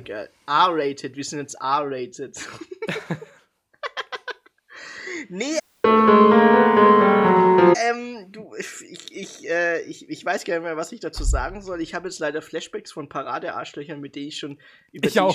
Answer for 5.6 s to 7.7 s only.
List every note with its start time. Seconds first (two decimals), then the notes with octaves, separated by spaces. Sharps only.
5.84 A3
6.07 G#3
6.31 A#3
6.53 B3
6.77 G#3
7.01 G3
7.24 F#3
7.58 F3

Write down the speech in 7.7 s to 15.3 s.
ähm, du, ich, ich, äh, ich, ich weiß gar nicht mehr, was ich dazu sagen soll. Ich habe jetzt leider Flashbacks von Paradearschlöchern, mit denen ich schon über Ich die auch.